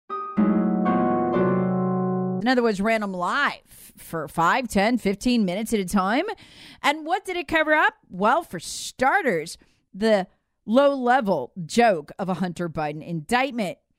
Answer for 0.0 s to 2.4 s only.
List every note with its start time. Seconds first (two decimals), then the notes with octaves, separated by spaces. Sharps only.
0.09 G4 D#6
0.37 F#3 G#3 A3 D#4 E4
0.85 E2 A#2 F4 C5 F#5 C#6
1.33 C3 F#3 F#4 A4 D5 C6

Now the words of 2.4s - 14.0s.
In other words, ran them live for 5, 10, 15 minutes at a time. And what did it cover up? Well, for starters, the low level joke of a Hunter Biden indictment